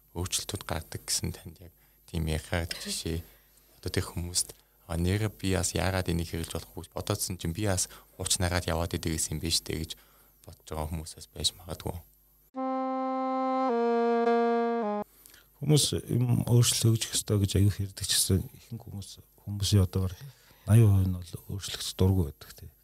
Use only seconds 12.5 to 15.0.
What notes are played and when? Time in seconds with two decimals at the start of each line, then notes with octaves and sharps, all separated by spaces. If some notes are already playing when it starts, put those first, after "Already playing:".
12.57 C4
13.70 A#3
14.26 A#3
14.83 G#3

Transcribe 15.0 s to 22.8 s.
Хүмүүс юм өөрчлөлт өгөх ёстой гэж аюу хэрдэг чсэн ихэнх хүмүүс хүмүүсийн одоогор 80% нь бол өөрчлөгдөх дурггүй байдаг тий.